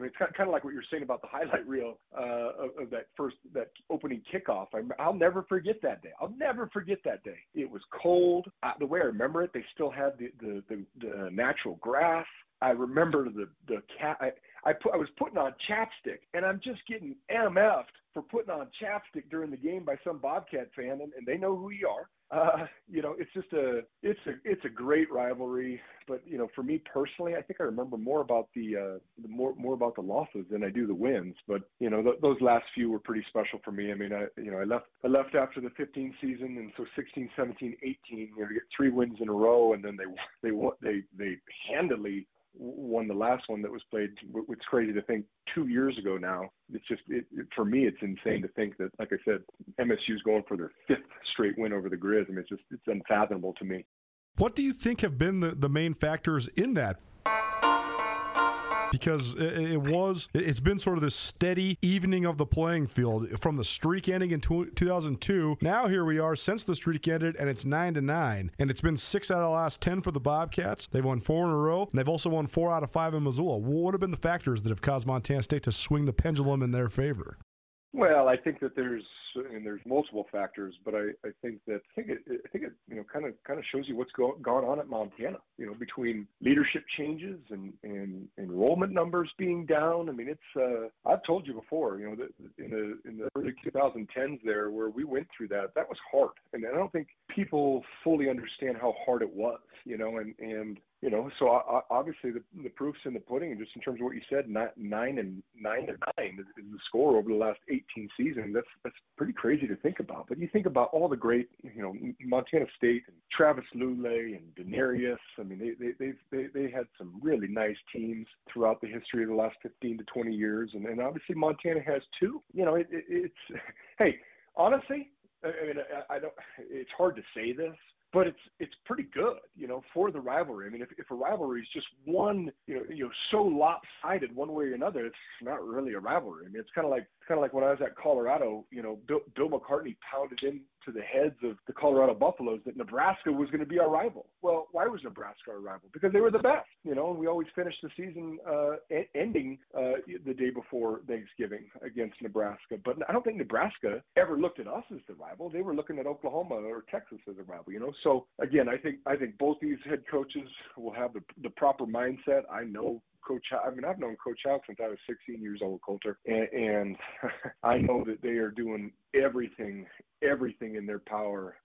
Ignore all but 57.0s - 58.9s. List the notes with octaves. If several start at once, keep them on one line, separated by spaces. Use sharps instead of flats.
A3
D4 F4 A#4
A3
D4 F4 A#4
A3